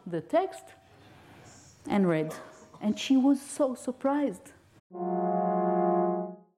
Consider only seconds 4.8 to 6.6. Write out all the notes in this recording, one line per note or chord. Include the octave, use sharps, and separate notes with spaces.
F3 F#3 G#3 F4